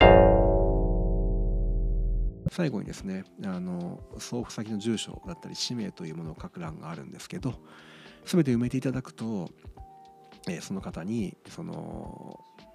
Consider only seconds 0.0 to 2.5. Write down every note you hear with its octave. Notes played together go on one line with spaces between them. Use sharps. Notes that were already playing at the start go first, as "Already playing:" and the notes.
E1 A1 F#2 C5 C#5 D#5 F5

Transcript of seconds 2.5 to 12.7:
最後にですねあの送付先の住所だったり氏名というものを書く欄があるんですけど全て埋めていただくと、えその方にその